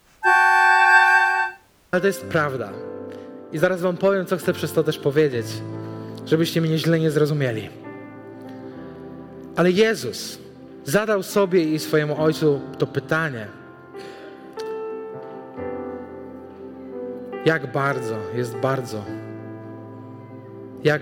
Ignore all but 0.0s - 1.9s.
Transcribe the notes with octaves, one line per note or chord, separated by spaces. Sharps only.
F#4 G5 A5 G6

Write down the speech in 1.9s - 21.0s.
ale to jest prawda. I zaraz wam powiem, co chcę przez to też powiedzieć, żebyście mnie źle nie zrozumieli. Ale Jezus zadał sobie i swojemu Ojcu to pytanie. Jak bardzo jest bardzo? Jak